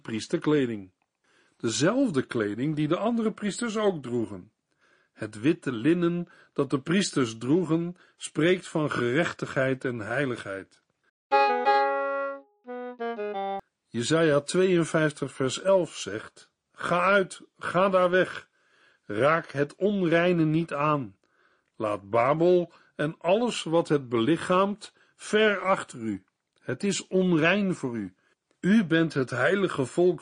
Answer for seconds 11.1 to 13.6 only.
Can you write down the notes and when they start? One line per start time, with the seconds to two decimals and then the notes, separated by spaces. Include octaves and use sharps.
11.32 C#4 G#4
11.49 B3
11.65 C#4 G#4
12.67 B3
13.00 A#3
13.18 G#3
13.34 G3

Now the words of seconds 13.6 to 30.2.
Jesaja 52 vers 11 zegt, Ga uit, ga daar weg, raak het onreine niet aan. Laat Babel en alles wat het belichaamt ver achter u. Het is onrein voor u. U bent het heilige volk